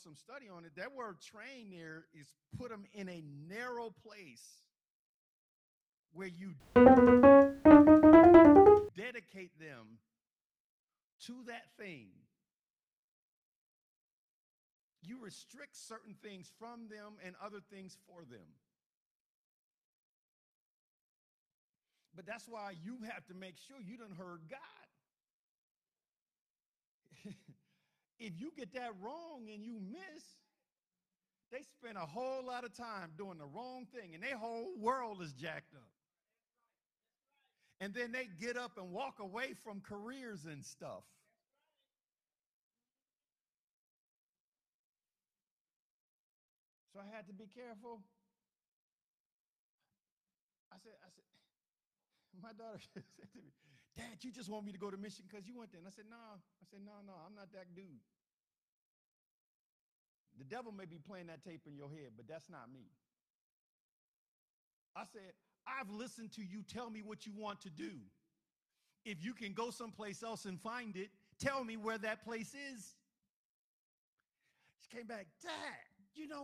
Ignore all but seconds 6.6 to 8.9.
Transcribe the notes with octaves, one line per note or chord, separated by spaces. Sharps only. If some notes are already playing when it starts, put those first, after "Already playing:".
B3
C4
B3
B3
C#4
D#4
D4
D#4
D#4
E4
F4
E4
D4
G4
G#4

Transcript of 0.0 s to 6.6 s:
some study on it. That word train there is put them in a narrow place where you